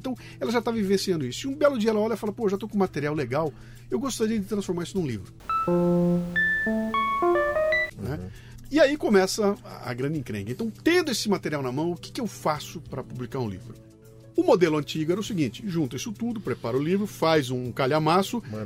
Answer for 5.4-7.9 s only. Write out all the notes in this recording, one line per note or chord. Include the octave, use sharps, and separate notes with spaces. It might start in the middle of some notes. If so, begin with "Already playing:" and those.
E6
F3
A6
A3
C#6
F4
D5
D#5
B6